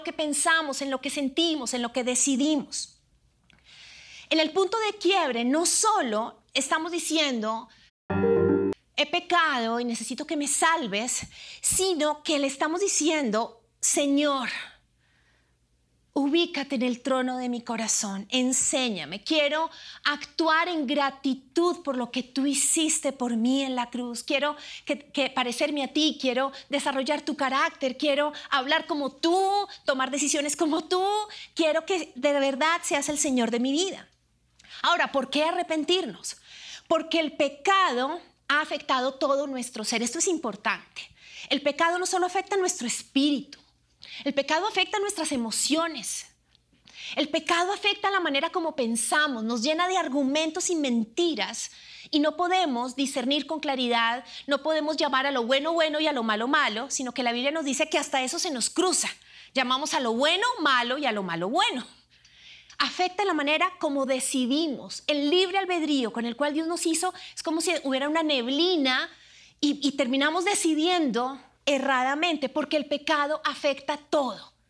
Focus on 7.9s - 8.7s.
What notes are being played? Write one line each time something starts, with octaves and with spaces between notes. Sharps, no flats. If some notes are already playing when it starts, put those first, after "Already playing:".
G2 G4
A#4
G2 F4
D4